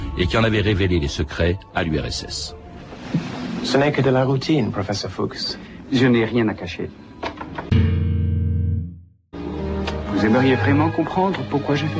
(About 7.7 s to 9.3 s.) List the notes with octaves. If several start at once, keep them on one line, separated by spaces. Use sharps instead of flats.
F2 A2 D3 D#3